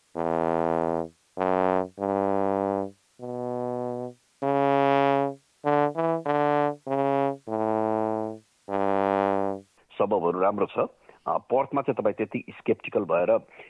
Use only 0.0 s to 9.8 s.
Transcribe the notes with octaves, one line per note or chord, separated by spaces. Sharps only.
E2
F#2
G2
B2
C#3
D3
E3
D3
C#3
A2
G2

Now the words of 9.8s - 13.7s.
सबबहरू राम्रो छ पर्थमा चाहिँ तपाईँ त्यति स्केप्टिकल भएर